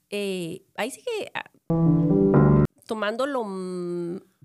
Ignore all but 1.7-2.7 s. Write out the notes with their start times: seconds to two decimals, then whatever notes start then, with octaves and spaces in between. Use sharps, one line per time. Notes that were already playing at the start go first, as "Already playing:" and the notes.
Already playing: E3
1.86 D3
2.10 G3
2.34 D2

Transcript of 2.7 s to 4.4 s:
tomándolo, mm,